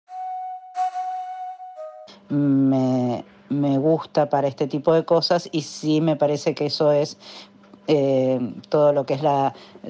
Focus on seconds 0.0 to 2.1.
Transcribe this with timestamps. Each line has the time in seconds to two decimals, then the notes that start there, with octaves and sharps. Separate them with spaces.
0.09 F#5
0.76 F#5
0.93 F#5
1.76 D#5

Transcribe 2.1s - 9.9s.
me, gusta para este tipo de cosas y sí me parece que eso es eh, todo lo que es la,